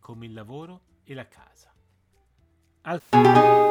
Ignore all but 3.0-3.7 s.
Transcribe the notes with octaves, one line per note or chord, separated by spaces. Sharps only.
B2 G#4
G4
D#4 G#4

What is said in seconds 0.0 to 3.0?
come il lavoro e la casa. Al